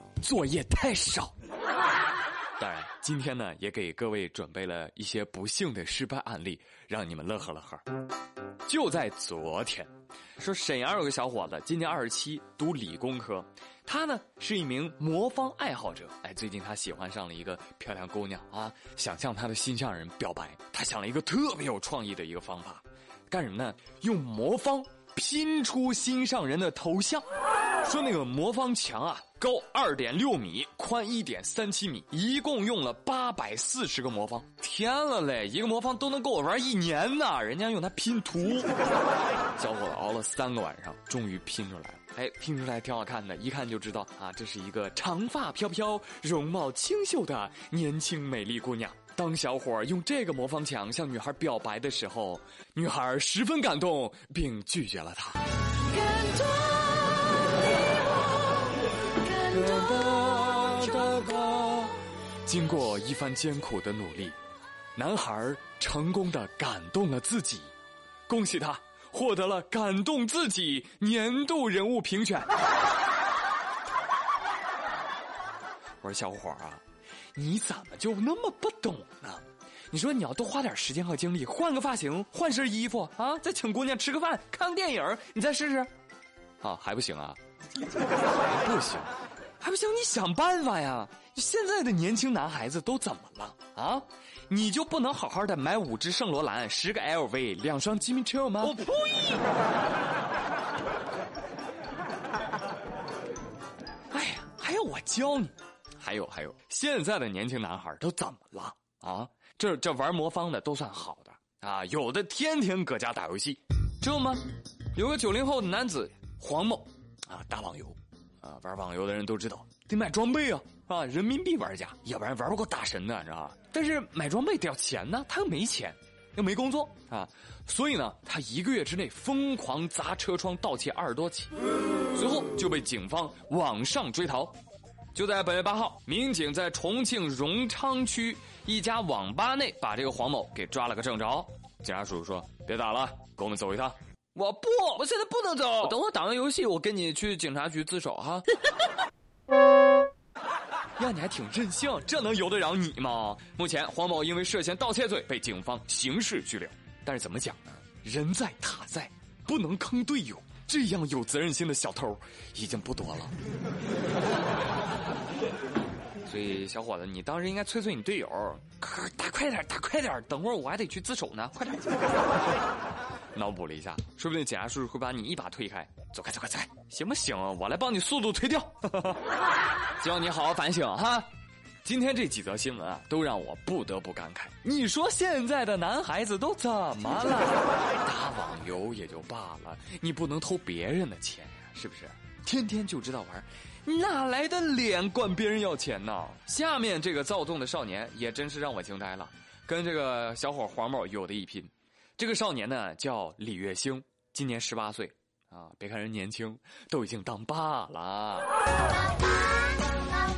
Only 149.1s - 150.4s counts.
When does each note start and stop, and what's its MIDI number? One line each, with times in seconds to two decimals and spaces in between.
149.51 150.00 60
149.51 150.00 73